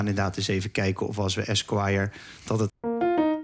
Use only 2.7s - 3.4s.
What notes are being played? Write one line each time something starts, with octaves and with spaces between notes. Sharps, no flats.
A#3
F4
D#4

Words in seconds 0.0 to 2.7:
inderdaad eens even kijken of als we Esquire... dat het